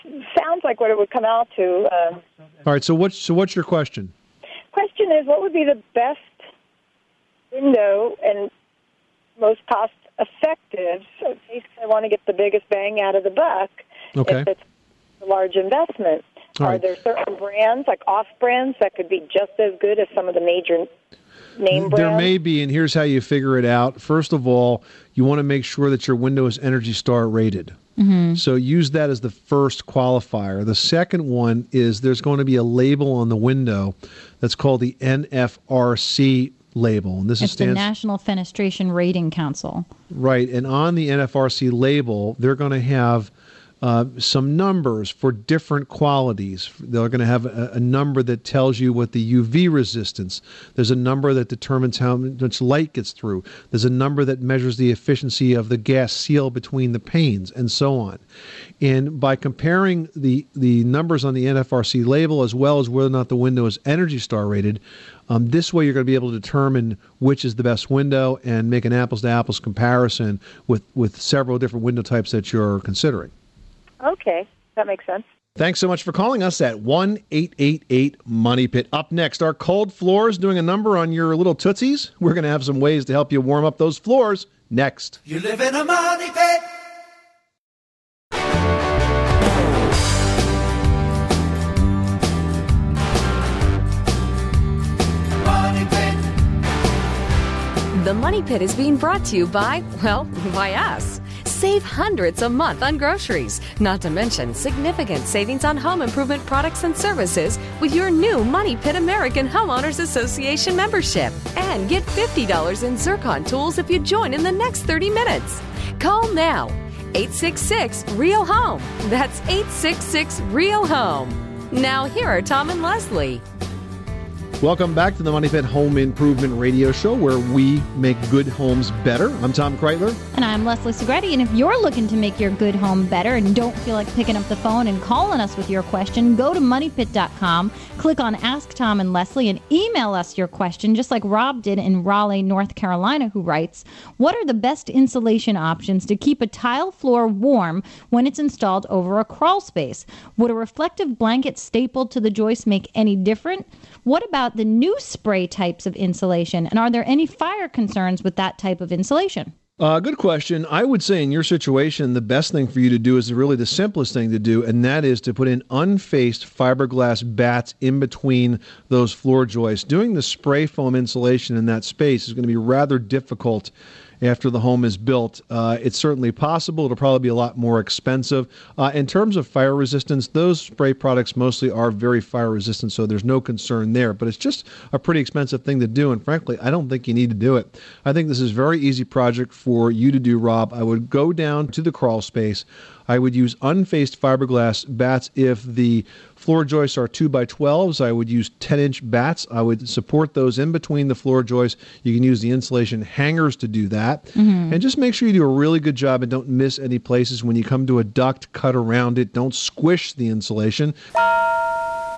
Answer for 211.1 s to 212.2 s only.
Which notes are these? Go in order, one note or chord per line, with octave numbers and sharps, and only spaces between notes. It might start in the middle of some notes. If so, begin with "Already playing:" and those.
E5 A#5 F6